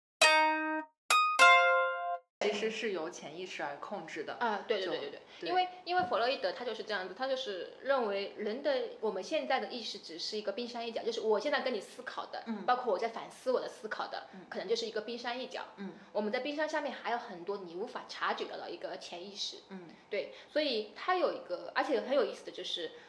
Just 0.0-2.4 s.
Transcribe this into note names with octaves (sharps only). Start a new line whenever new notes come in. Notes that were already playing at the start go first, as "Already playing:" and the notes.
D#4 A#5
D#6
C5 F5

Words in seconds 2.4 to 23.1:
其实是由潜意识而控制的。啊，对对对对对，对。因为因为弗洛伊德他就是这样子，他就是认为人的我们现在的意识只是一个冰山一角，就是我现在跟你思考的，嗯。包括我在反思我的思考的，可能就是一个冰山一角，嗯，我们在冰山下面还有很多你无法察觉到的一个潜意识，嗯对，所以他有一个，而且很有意思的就是，